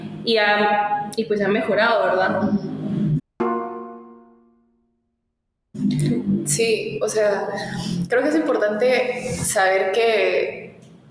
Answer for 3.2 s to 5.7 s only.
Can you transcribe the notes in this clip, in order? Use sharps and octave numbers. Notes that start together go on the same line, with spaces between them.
A#3 F4 F#4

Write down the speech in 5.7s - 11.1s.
Sí, o sea, creo que es importante saber que